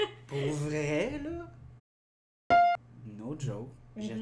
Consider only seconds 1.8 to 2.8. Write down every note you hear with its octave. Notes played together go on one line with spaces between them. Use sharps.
F5